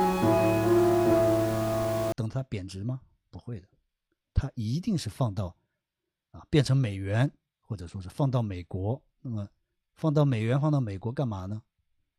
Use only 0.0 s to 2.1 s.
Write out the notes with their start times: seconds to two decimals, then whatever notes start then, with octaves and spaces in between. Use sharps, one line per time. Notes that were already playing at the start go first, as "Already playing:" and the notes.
Already playing: F#3 G#5
0.22 A2
0.64 F4
1.06 A2